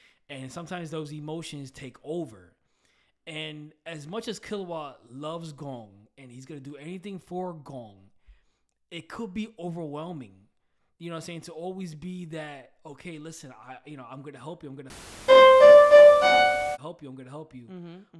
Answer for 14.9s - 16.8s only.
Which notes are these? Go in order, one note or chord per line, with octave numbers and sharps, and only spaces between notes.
C5
D5
D5
F#5